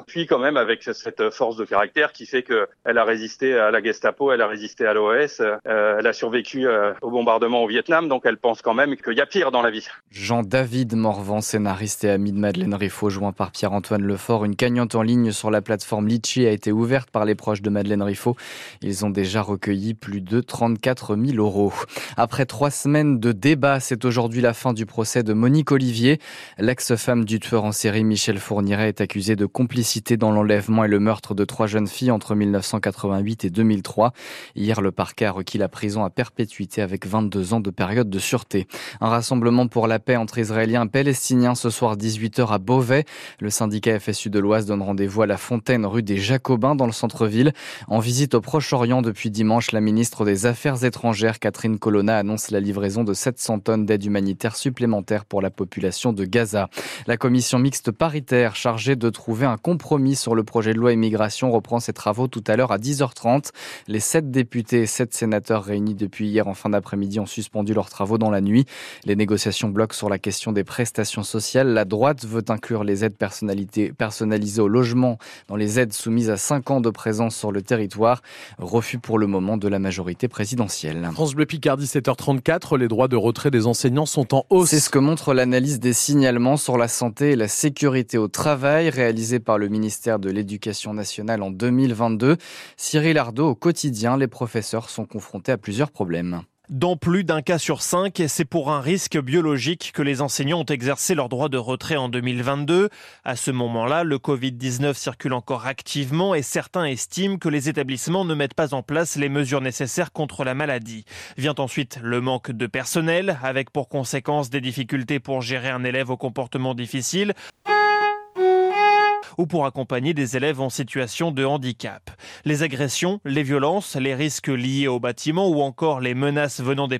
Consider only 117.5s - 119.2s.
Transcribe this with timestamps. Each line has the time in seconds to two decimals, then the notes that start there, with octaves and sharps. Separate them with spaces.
117.66 G#4
118.37 F#4
118.72 G#4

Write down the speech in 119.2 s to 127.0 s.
ou pour accompagner des élèves en situation de handicap. Les agressions, les violences, les risques liés au bâtiment ou encore les menaces venant des